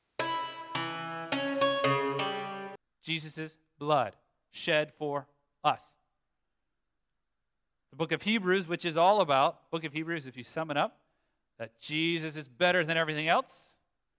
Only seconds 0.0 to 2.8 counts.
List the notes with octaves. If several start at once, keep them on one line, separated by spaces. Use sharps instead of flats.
E4
E3
C#4
C#5
C#3
G3